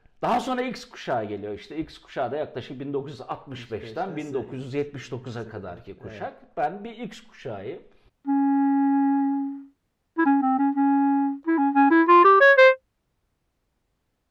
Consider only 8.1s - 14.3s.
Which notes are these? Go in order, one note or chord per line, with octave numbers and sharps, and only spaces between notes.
C#4
E4
C#4
C4
C#4
C#4
E4
C#4
C#4
E4
F4
G4
C#5
C5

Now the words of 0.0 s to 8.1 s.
daha sonra X kuşağı geliyor. İşte X kuşağı da yaklaşık 1965'ten 1979'a kadarki kuşak. Ben bir X kuşağıyım.